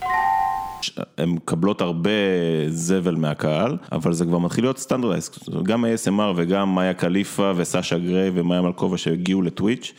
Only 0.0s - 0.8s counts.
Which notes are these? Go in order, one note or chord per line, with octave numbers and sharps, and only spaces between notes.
F#5 G5 A5 C6 A#6